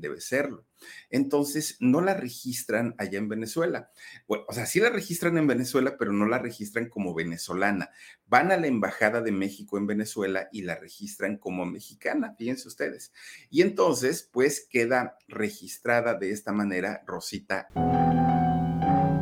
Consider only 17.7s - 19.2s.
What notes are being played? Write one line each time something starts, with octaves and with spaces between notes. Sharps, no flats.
E2 B2 G#3 C4 F#5
G5
G5
F#5
G#1 F#2 C#3 G5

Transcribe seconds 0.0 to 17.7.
debe serlo. Entonces, no la registran allá en Venezuela. o sea, sí la registran en Venezuela, pero no la registran como venezolana. Van a la Embajada de México en Venezuela y la registran como mexicana, fíjense ustedes. Y entonces, pues queda registrada de esta manera Rosita